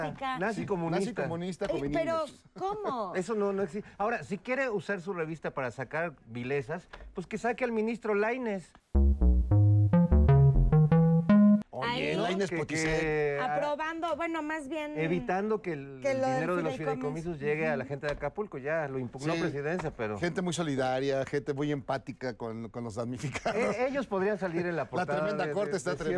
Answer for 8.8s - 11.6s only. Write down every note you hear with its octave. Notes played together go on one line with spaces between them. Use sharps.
C#2
B1
G#2
F3
D2
C#3
F1
D#3
E3
G#3